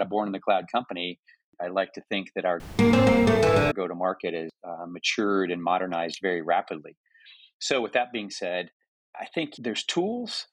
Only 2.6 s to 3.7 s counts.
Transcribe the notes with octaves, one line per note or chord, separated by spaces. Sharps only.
A#3
C4
A#3
A3
E3
D3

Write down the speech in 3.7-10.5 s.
go to market is uh, matured and modernized very rapidly. So, with that being said, I think there's tools,